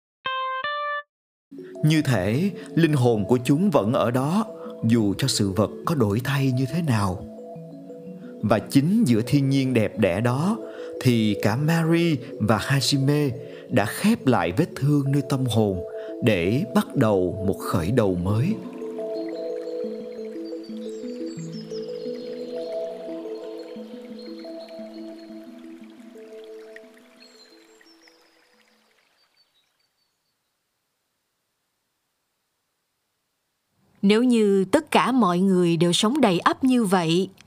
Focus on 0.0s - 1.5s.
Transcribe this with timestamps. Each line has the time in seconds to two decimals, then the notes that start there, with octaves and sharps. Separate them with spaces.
0.26 C5
0.64 D5